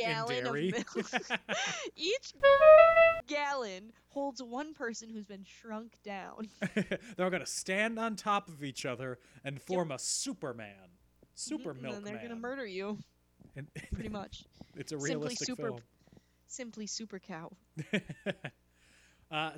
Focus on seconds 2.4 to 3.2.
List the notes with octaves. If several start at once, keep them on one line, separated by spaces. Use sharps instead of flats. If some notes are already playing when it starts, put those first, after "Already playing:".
C#5
D#5
E5
E5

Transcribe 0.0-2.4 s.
in dairy? each